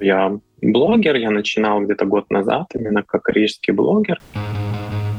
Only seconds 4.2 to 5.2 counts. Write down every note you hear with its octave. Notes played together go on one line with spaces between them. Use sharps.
G#2
G#2
G#2
G#2